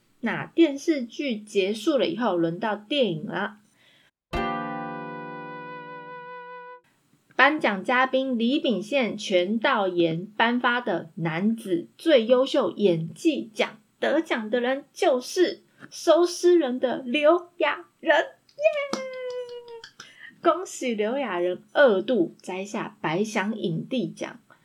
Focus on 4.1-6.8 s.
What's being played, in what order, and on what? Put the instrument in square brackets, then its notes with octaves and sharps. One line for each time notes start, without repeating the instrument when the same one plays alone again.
[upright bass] D#3 A#3 [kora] F3 [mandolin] D4 G4 [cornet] B4